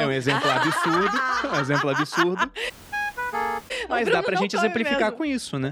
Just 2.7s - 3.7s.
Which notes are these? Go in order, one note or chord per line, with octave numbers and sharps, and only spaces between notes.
G#5
B4
A#3 G#4 A4